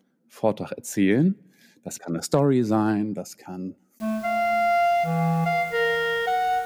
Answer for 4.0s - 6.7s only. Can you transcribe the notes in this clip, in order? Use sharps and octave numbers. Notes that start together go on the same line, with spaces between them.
A3
F5
E3
F5
A#4
F#5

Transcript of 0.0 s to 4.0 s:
Vortrag erzählen. Das kann eine Story sein, das kann,